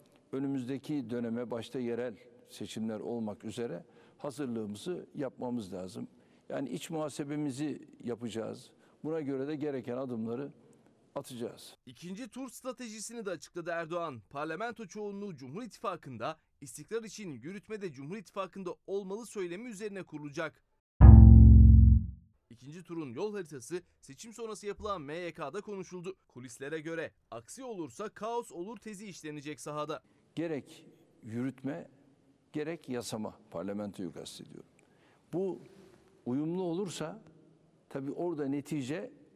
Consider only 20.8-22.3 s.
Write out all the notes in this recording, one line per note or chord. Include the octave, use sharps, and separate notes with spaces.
C2 F2 A2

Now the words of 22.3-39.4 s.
İkinci turun yol haritası seçim sonrası yapılan MYK'da konuşuldu. Kulislere göre aksi olursa kaos olur tezi işlenecek sahada. Gerek yürütme gerek yasama parlamentoyu kastediyorum. Bu uyumlu olursa tabii orada netice